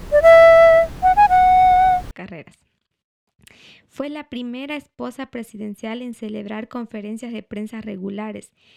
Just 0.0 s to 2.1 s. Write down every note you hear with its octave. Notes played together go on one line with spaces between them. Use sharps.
D5
E5
F#5
G#5
F#5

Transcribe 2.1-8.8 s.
carreras. Fue la primera esposa presidencial en celebrar conferencias de prensa regulares